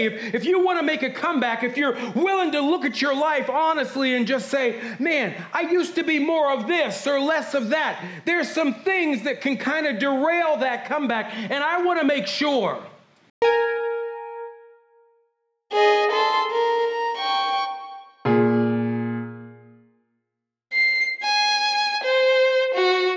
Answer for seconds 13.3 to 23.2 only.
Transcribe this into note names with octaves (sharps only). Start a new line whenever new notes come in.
A#4 G#5
G#4 D#5
A4 C6
A#4
A#5
G5 C#6
A#2 G#4
C7
G#5
C5
F#4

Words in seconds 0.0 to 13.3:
If, if you want to make a comeback, if you're willing to look at your life honestly and just say, "Man, I used to be more of this or less of that." There's some things that can kind of derail that comeback, and I want to make sure